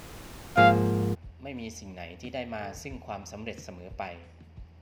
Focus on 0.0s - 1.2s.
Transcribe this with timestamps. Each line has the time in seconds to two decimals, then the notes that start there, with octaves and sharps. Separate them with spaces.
0.57 G#2 F3 A#3 F5